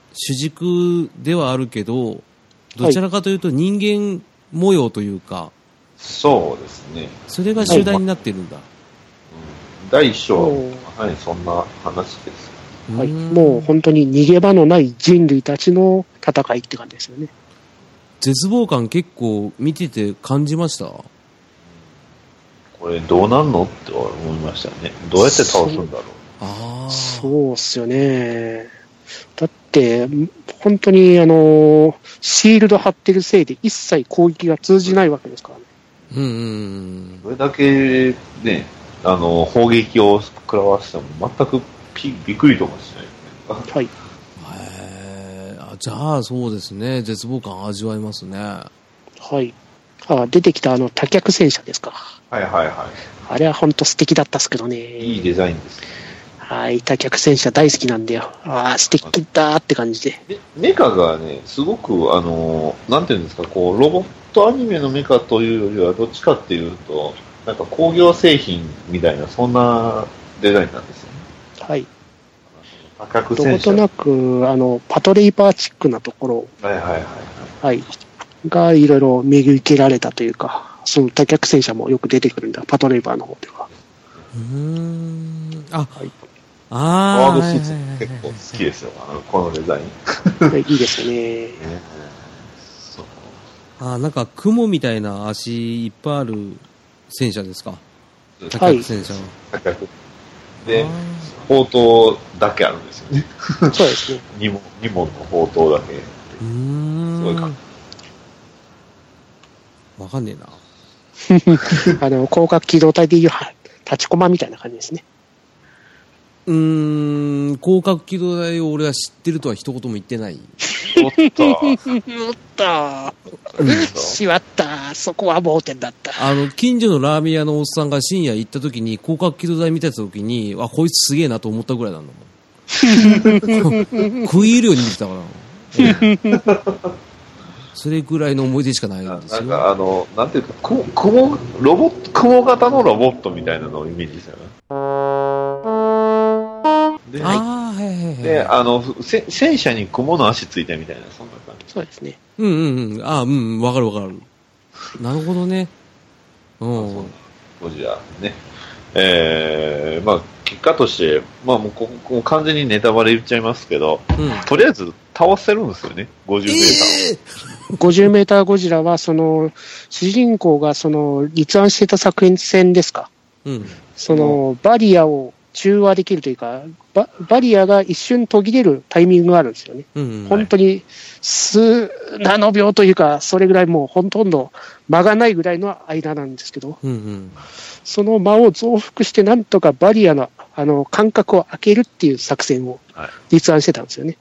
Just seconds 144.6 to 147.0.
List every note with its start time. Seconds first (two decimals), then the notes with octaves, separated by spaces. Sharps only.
144.72 C#3
145.65 A3
146.65 D#4